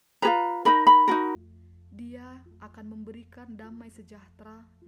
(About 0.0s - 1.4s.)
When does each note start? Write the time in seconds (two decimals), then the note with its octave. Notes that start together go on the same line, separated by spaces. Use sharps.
0.22 F4 G#4 B4 A#5
0.65 D#4 A#4 B5
0.87 B5
1.08 D#4 F#4 A#4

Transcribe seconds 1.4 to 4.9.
Dia akan memberikan damai sejahtera